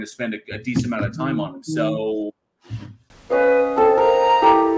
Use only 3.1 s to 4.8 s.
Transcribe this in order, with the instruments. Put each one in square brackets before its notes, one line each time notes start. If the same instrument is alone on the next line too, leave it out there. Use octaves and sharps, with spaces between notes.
[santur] C#4 D#5 F5 [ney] B4
[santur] C4 A4 [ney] A5
[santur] A#4 F5 A5 [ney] A#5
[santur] E4 G4 A4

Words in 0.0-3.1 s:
to spend a, a decent amount of time on them. So